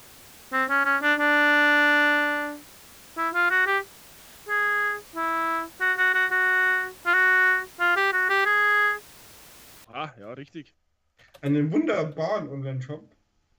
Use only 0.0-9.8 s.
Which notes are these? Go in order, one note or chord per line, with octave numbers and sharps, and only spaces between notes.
C4
C#4
C#4
D4
D4
E4
F4
F#4
G4
G#4
E4
F#4
F#4
F#4
F#4
F4
F#4
F4
G4
F#4
G4
G#4